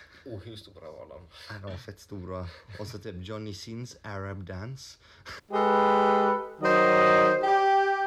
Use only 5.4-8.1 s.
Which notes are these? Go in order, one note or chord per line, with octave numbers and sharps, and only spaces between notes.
G#3 G4 A4 B4
D#3 F#3 C5 D#5
G4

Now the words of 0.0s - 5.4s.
Oh, hur stora var de? De var fett stora. Och så typ Johnny Sins Arab Dance.